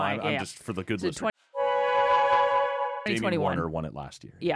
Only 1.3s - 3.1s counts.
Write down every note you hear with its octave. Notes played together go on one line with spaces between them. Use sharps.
B4 C#5 G#5 B5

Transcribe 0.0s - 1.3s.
my- I'm, yeah, I'm just for the good So listener.